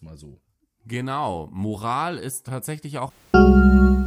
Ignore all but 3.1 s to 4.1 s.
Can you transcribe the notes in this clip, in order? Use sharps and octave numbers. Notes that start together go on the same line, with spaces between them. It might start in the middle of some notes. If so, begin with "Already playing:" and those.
C2 G3 G#3 F#4 F6